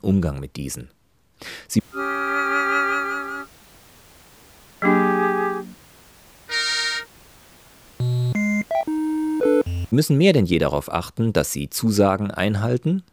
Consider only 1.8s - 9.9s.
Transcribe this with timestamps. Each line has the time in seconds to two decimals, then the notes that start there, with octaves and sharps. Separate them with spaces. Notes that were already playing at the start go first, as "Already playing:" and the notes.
1.93 C#4 G4 D#6 F6
4.82 F#3 A#3 D4 G4 G#4 D6
6.50 D#4 A#4
8.00 B2
8.35 G#3 C7
8.71 E5 G5
8.87 D#4
9.41 D4 A4 B4
9.66 F2